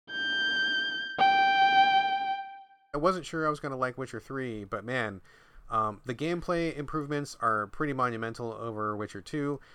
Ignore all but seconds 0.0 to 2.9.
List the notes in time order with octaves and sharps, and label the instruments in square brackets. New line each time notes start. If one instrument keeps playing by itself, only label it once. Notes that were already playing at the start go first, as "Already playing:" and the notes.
[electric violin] G6
G5